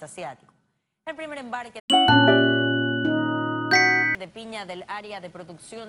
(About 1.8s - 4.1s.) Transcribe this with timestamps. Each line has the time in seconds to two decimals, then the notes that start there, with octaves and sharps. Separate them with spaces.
1.90 C#4 E4 F#5 F#7
2.08 A#2 C#4 D4 A5 F#6
2.27 G4 D5 E5
3.05 D#4
3.71 F#4 F#5 G6 B6 C#7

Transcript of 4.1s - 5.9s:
de piña del área de producción